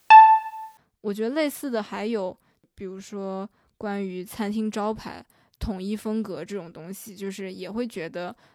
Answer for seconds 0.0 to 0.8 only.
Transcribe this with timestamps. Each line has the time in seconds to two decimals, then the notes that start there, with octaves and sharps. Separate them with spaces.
0.10 A5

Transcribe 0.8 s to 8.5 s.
我觉得类似的还有，比如说。关于餐厅招牌统一风格这种东西，就是也会觉得，